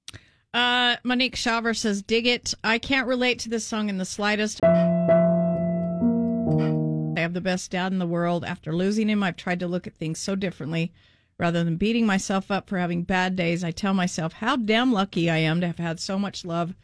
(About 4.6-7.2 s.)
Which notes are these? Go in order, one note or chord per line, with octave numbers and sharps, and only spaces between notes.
F3 E5
F3 E5
F3
A#3
D#3